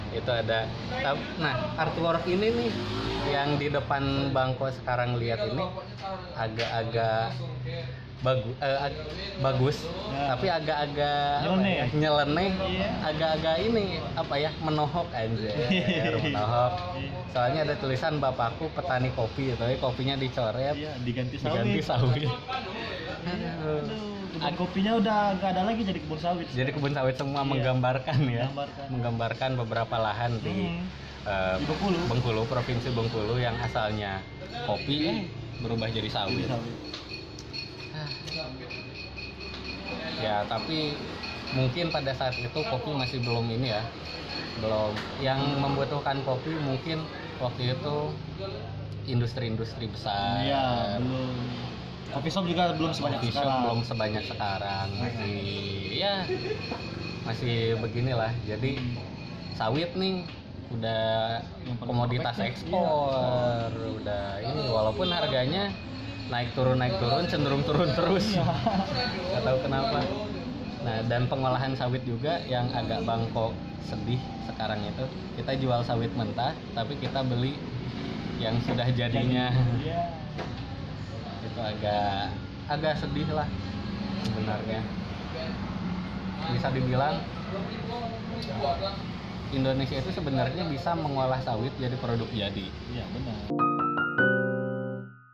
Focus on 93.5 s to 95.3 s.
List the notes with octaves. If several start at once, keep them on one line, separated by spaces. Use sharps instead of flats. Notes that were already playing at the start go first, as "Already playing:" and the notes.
Already playing: D3 F3 A#3
D#6
E6
F6
B2 G3 C4 F#6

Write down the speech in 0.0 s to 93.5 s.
Itu ada nah artwork ini nih yang di depan bangko sekarang lihat ini agak-agak bagus bagus Ya. tapi agak-agak Nyeleneh. ya, nyeleneh Iya. agak-agak ini apa ya menohok aja menohok Iya. soalnya ada tulisan bapakku petani kopi tapi kopinya dicoret Iya, diganti sawit. diganti sawit Aduh, kebun kopinya udah nggak ada lagi jadi kebun sawit. jadi kebun sawit semua Iya. menggambarkan ya Menggambarkan. menggambarkan beberapa lahan di Di Bengkulu. Bengkulu provinsi Bengkulu yang asalnya kopi eh, berubah jadi sawit sawit. ya tapi mungkin pada saat itu kopi masih belum ini ya belum yang membutuhkan kopi mungkin waktu itu industri-industri besar Iya, belum. Coffee shop juga belum sebanyak Coffee shop sekarang. belum sebanyak sekarang. Masih ya masih beginilah jadi sawit nih. Udah komoditas ekspor. Udah ini walaupun harganya naik turun naik turun cenderung turun terus. Iya. nggak tahu kenapa. Nah dan pengolahan sawit juga yang agak bangkok sedih sekarang itu. Kita jual sawit mentah tapi kita beli yang sudah jadinya. Iya. Agak agak sedih lah sebenarnya bisa dibilang Indonesia itu sebenarnya bisa mengolah sawit jadi produk jadi Iya, benar.